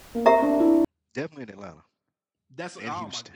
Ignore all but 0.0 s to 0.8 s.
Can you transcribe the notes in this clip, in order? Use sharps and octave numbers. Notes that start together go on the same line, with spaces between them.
A#3
C4 G4 A#4 E5 A#5
D4
E4